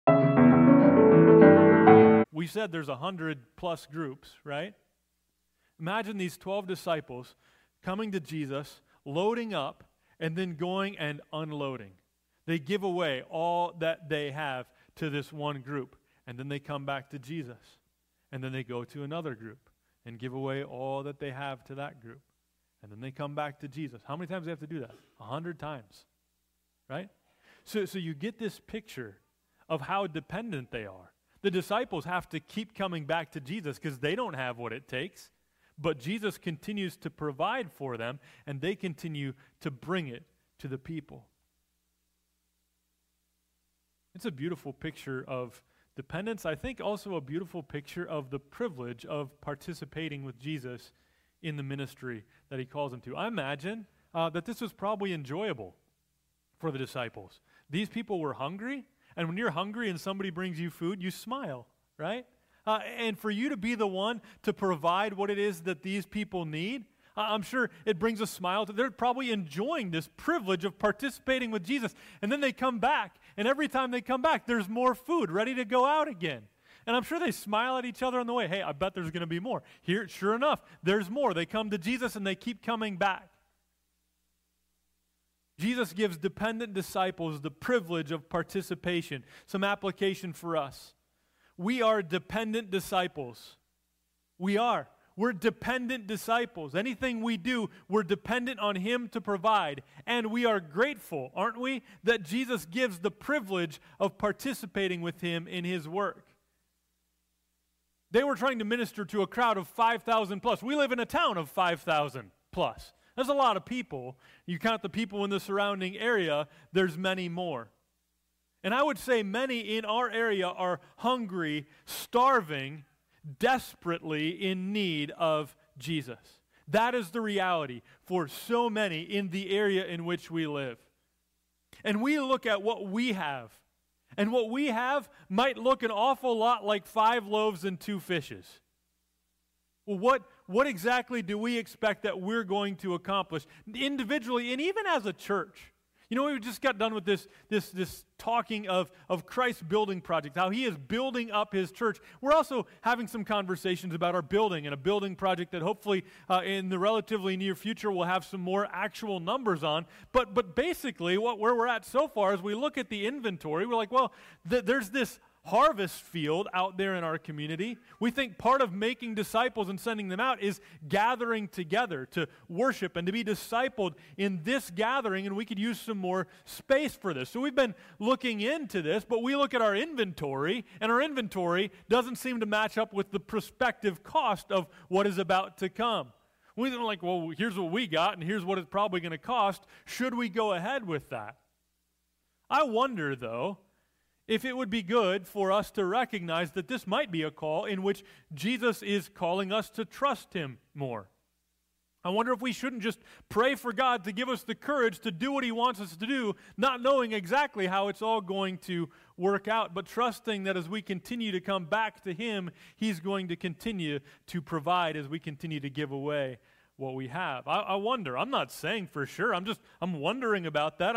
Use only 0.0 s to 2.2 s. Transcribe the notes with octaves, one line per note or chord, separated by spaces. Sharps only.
C#3 E5
C#3
E2
E2
C#4
G2
A3
E3
A3
G2
A3
A3
A2 F#5
A2